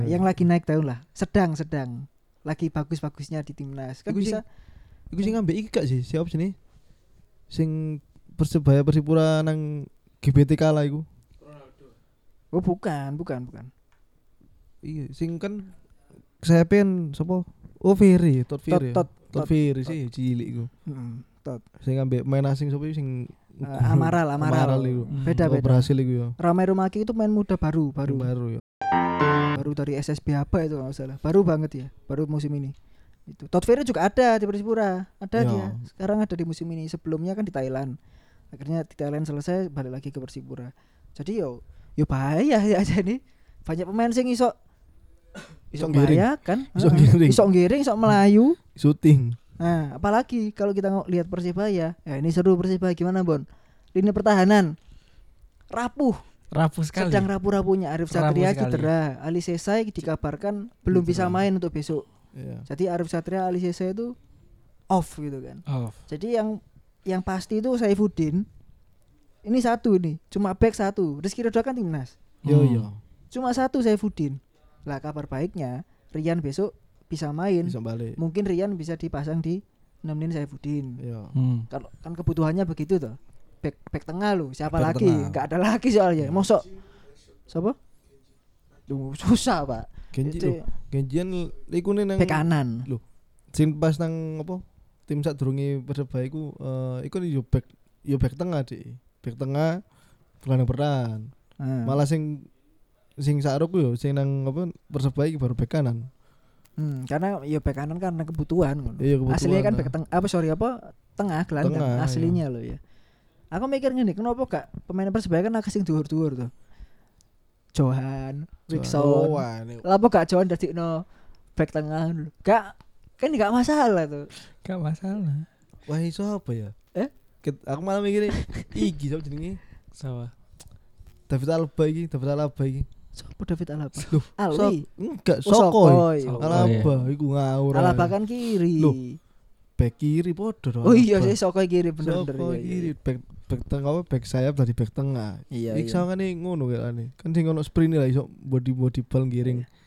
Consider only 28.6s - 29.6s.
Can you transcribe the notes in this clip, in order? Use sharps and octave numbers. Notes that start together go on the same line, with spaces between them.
G5
F2 A#5
D3 C6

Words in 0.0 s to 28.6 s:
yang lagi naik daun lah, sedang sedang. Lagi bagus-bagusnya di timnas. Kan Iku sing- bisa Iku sing ngambek iki gak sih? Siapa sih Sing Persebaya Persipura nang GBT kalah iku. Oh bukan, bukan, bukan. Iya, sing kan saya pen sapa? Oh Ferry, Tot Tot Ferry. tot Tot tot. Ferry sih cilik iku. Mm, tot. Sing main asing sapa iku sing Eh, Amaral, Amaral. iku. Hmm. Beda Oh, beda. Berhasil iku ya. Ramai Rumaki itu main muda baru, baru, baru ya.